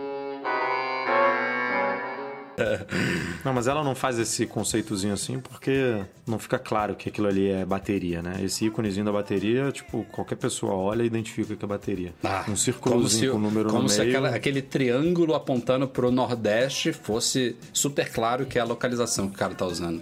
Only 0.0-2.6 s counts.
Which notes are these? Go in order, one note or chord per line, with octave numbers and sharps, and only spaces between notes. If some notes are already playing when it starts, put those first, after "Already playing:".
Already playing: C#3
C3 D#4 F#4 B4
C3
B2 C4 F4 A4 C#5
B2
G3 A#3 C#4
C3
C#3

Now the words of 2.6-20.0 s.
não, mas ela não faz esse conceitozinho assim porque não fica claro que aquilo ali é bateria, né? Esse íconezinho da bateria, tipo, qualquer pessoa olha e identifica que é bateria. Ah, um círculozinho com o número como no se meio. Aquela, aquele triângulo apontando pro Nordeste fosse super claro que é a localização que o cara tá usando.